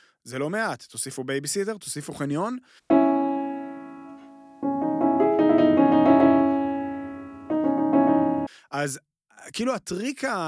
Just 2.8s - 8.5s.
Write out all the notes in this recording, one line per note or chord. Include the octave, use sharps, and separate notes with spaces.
C#4 E4
C#4
D#4
C#4 E4
E4 G#4
D#4
E4
D#4
C#4
D#4
C#4 E4
C#4 E4
D#4
C#4
D#4
C#4 E4
D#4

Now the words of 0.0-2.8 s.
זה לא מעט, תוסיפו בייביסיטר, תוסיפו חניון,